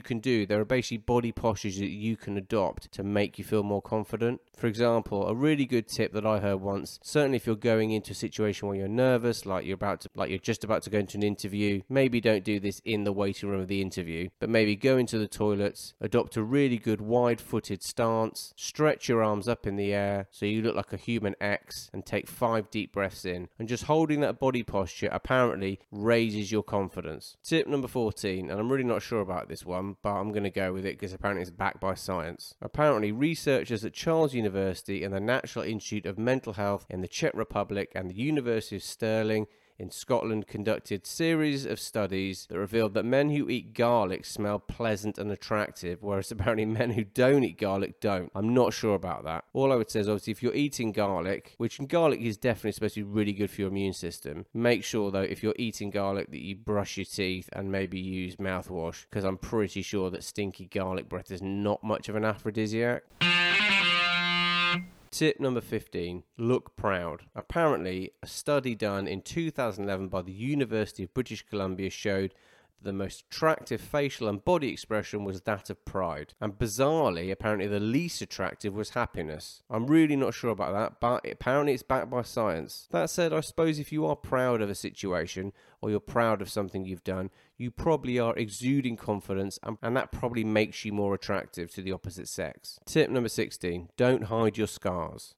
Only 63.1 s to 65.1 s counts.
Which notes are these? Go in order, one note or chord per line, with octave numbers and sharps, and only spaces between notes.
F3
G3
G#3
G3
F3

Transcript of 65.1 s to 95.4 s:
Tip number 15 look proud. Apparently, a study done in 2011 by the University of British Columbia Columbia showed the most attractive facial and body expression was that of pride. And bizarrely, apparently the least attractive was happiness. I'm really not sure about that, but apparently it's backed by science. That said, I suppose if you are proud of a situation or you're proud of something you've done, you probably are exuding confidence and, and that probably makes you more attractive to the opposite sex. Tip number 16 don't hide your scars.